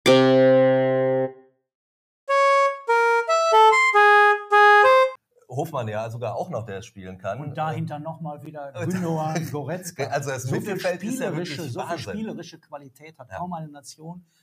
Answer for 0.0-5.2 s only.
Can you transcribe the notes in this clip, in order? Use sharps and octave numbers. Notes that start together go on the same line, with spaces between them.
C3 D6
C#5
A#4
E5
A4
C6
G#4
G#4
C5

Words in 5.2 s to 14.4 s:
Hofmann ja sogar auch noch, der spielen kann. Und dahinter nochmal wieder Gündogan, Goretzka. Also das so viel Mittelfeld ist ja spielerische, wirklich so viel spielerische Qualität hat Ja. kaum eine Nation